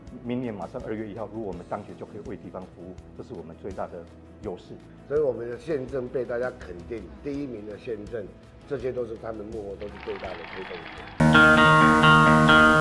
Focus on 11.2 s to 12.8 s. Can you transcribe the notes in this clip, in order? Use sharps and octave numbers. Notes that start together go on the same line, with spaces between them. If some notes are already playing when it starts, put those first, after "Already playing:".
Already playing: D#2
D#3
D#3
D#2
D#3
D#2
D#3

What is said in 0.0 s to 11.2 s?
明年马上二月一号，如果我们当选，就可以为地方服务，这是我们最大的优势。所以我们的县政被大家肯定，第一名的县政，这些都是他们幕后都是最大的推动者